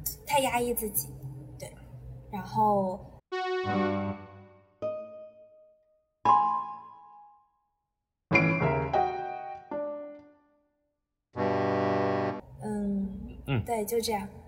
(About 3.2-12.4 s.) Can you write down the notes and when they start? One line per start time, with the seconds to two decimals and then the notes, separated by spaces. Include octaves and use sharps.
3.32 F#4
3.66 G2
4.82 D#5
6.25 G#5 B5 C6
8.31 G1 A2 E3 C#4 C7 D7
8.60 D#2 C#3 A#4 E5
8.93 F#4 D#5 G5
9.71 D4
11.36 G2 B2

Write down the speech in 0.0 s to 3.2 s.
太压抑自己，对，然后，